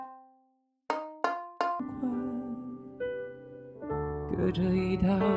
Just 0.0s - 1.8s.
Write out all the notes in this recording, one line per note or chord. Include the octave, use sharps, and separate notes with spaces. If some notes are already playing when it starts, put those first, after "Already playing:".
Already playing: C4
D#4
F4
F4